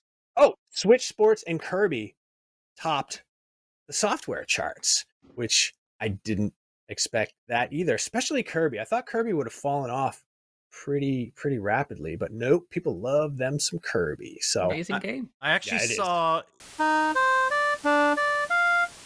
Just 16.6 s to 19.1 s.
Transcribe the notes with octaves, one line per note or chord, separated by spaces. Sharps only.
D#4
C5
D5
D4
D5
F5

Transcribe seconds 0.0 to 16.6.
Oh, Switch Sports and Kirby topped the software charts, which I didn't expect that either, especially Kirby. I thought Kirby would have fallen off pretty pretty rapidly, but nope, people love them some Kirby. So Amazing game. I actually it is. saw.